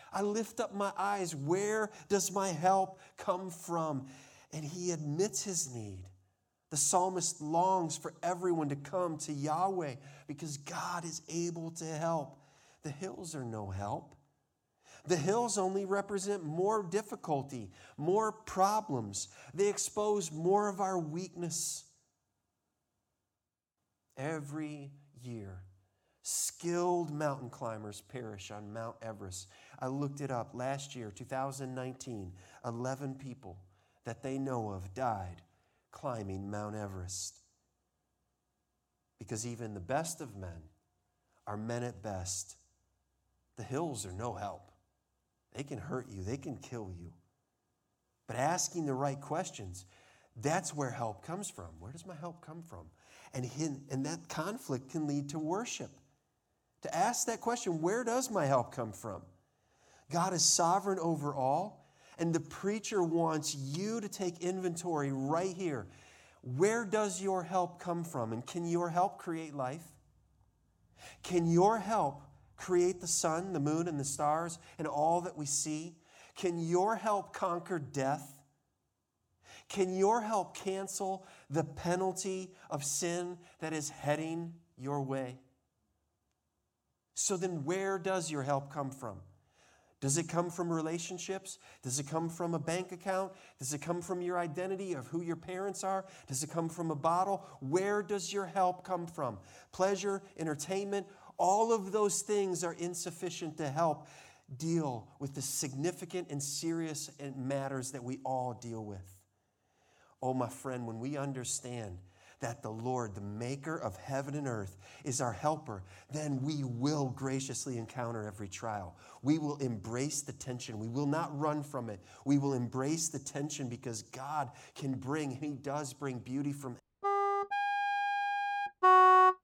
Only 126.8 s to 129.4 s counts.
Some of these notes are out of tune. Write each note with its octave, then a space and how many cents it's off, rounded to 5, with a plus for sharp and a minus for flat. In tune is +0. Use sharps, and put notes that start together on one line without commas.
G4 +40
G#5 -45
F#4 +5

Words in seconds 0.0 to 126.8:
I lift up my eyes. Where does my help come from? And he admits his need. The psalmist longs for everyone to come to Yahweh because God is able to help. The hills are no help. The hills only represent more difficulty, more problems. They expose more of our weakness. Every year, skilled mountain climbers perish on Mount Everest. I looked it up last year, 2019, 11 people that they know of died climbing Mount Everest. Because even the best of men are men at best. The hills are no help. They can hurt you, they can kill you. But asking the right questions, that's where help comes from. Where does my help come from? And, and that conflict can lead to worship. To ask that question, where does my help come from? God is sovereign over all, and the preacher wants you to take inventory right here. Where does your help come from? And can your help create life? Can your help create the sun, the moon, and the stars, and all that we see? Can your help conquer death? Can your help cancel the penalty of sin that is heading your way? So then, where does your help come from? Does it come from relationships? Does it come from a bank account? Does it come from your identity of who your parents are? Does it come from a bottle? Where does your help come from? Pleasure, entertainment, all of those things are insufficient to help deal with the significant and serious matters that we all deal with. Oh, my friend, when we understand that the Lord, the maker of heaven and earth, is our helper, then we will graciously encounter every trial. We will embrace the tension. We will not run from it. We will embrace the tension because God can bring, and He does bring beauty from